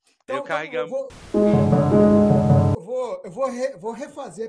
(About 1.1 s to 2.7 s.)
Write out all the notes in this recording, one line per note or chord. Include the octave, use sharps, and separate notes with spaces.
G#3
D3
D3
G#3
G#3
D3
D3